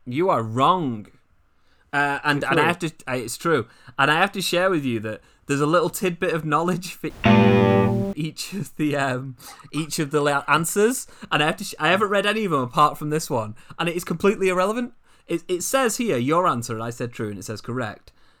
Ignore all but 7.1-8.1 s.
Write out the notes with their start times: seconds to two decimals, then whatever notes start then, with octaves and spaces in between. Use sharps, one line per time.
7.25 G2 A#2 G3 G#3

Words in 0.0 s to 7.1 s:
You are wrong. Uh, and It's and I true. have to. Uh, it's true, and I have to share with you that there's a little tidbit of knowledge for